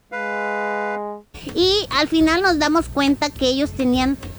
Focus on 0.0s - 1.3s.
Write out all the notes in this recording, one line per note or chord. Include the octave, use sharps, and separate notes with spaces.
G#3 B4 F5